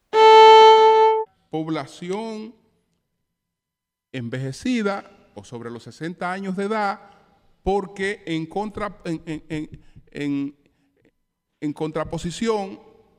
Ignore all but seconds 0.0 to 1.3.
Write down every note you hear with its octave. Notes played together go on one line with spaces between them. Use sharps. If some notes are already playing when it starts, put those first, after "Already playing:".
A4